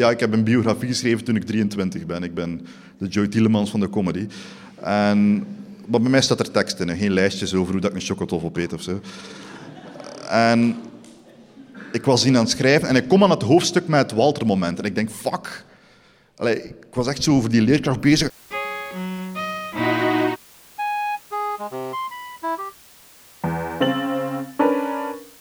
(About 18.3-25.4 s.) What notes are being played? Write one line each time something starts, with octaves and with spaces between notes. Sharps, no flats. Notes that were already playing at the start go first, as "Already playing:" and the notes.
G#4 C#5
F#3
D#5
A#2 D#4 E4 F#4
G#5
G#4
G#3
C3
C6
B5
E4
G4
E2
C#3 C4 A6 F#7
C#4 D4 A#4 B4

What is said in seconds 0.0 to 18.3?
Ja, ik heb een biografie geschreven toen ik 23 ben. Ik ben de Joy Tielemans van de comedy. En, maar bij mij staat er tekst in, geen lijstjes over hoe dat ik een chocotof opeet of zo. En ik was zien aan het schrijven en ik kom aan het hoofdstuk met het Walter-moment. En ik denk, fuck, ik was echt zo over die leerkracht bezig.